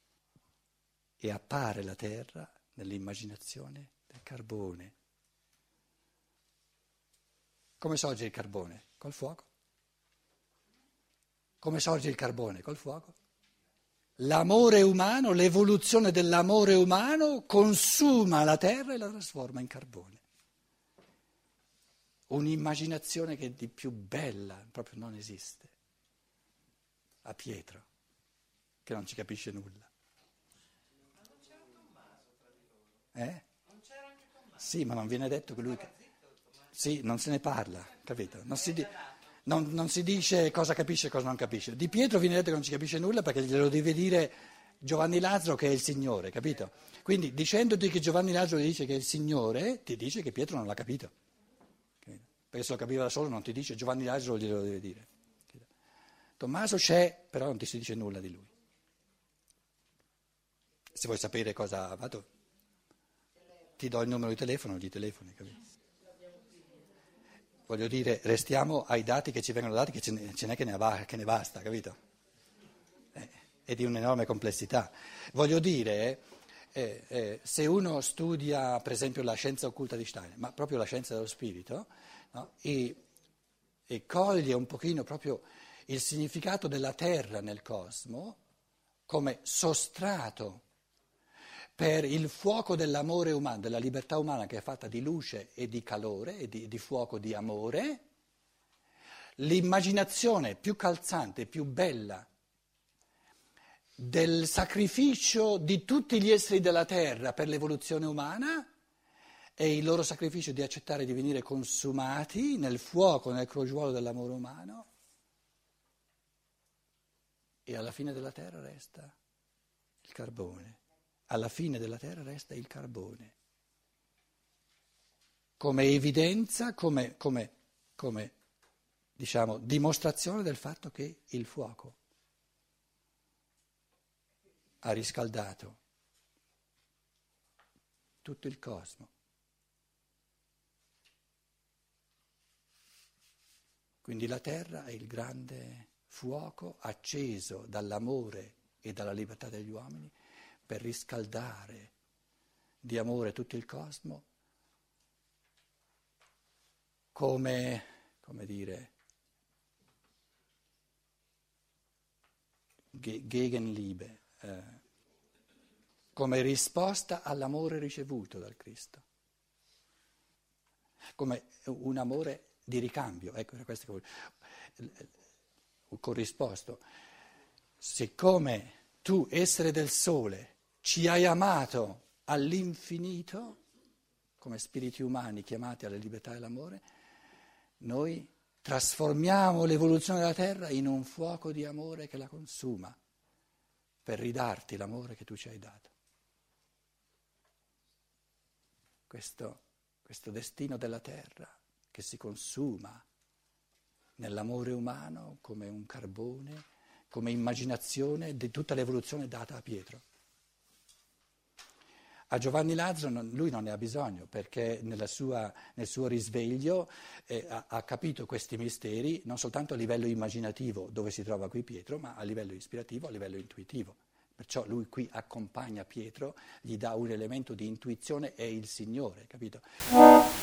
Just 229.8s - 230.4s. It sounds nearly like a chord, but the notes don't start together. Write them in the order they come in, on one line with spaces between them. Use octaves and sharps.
B3 D4 D#4